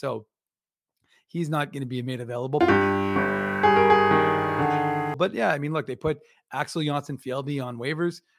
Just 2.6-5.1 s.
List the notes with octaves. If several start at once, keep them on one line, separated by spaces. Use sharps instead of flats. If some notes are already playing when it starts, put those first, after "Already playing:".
F4
G2 G4
G1
G3 G#4
A#4
G#4
D#3
D3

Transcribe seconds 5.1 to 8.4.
But yeah, I mean, look, they put Axel Jonsson Fjällby on waivers.